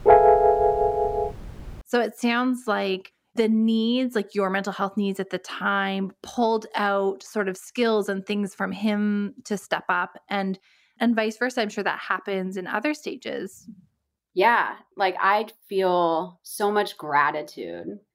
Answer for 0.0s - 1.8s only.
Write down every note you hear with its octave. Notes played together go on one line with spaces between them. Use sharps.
G#4 A4 B4 E5 F5 G#5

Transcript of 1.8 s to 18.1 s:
So it sounds like the needs, like your mental health needs at the time, pulled out sort of skills and things from him to step up and and vice versa. I'm sure that happens in other stages. Yeah, like I feel so much gratitude